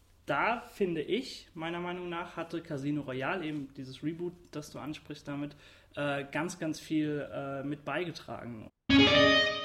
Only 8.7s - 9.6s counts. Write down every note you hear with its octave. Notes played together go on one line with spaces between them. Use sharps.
C#4
G#4
D5
D#5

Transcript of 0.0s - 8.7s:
da finde ich, meiner Meinung nach, hatte Casino Royale eben dieses Reboot, das du ansprichst damit, äh, ganz, ganz viel äh, mit beigetragen.